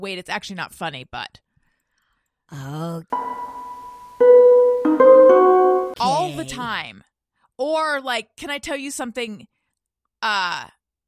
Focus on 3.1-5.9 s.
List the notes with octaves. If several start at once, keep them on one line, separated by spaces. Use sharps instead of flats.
B5
B4
D#4
C5
F#4